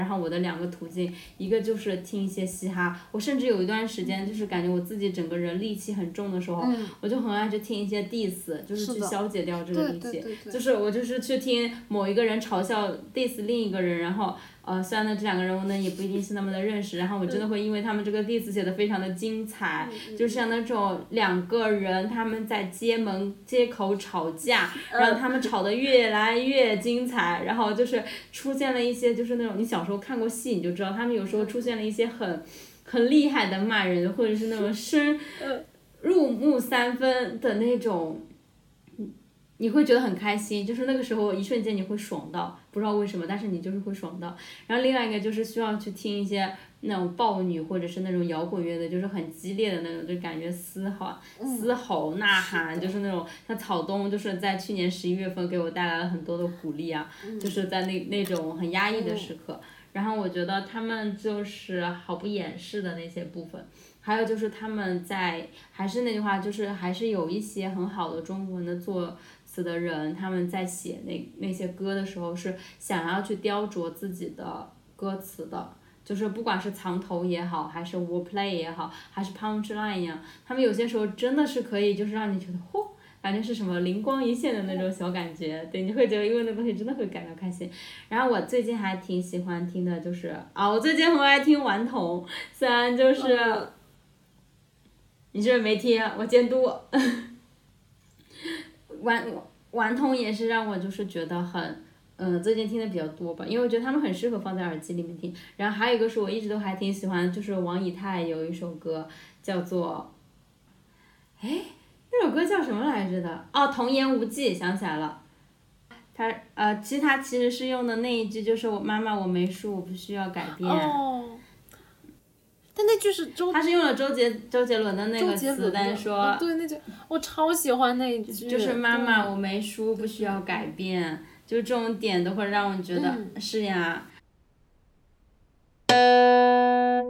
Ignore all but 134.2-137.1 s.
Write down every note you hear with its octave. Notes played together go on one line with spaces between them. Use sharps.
B3